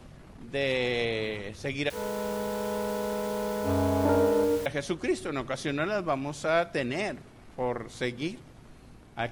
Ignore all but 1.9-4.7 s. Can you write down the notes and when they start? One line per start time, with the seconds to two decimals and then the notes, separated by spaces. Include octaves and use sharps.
1.91 G#3 A4 B4
3.63 F#2
4.05 D4 A#4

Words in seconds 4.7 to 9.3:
a Jesucristo. En ocasiones las vamos a tener por seguir a